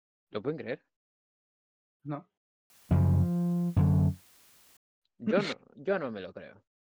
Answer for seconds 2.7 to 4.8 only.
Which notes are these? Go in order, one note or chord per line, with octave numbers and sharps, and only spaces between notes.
F#2 C#3 F3
F#2 D3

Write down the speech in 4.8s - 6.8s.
Yo no, yo no me lo creo.